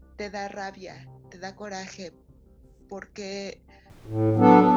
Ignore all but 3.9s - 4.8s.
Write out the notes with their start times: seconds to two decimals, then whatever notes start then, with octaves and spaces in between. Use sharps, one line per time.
4.06 A2
4.36 F#3 B3 D4 A4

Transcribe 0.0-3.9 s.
te da rabia, te da coraje, porque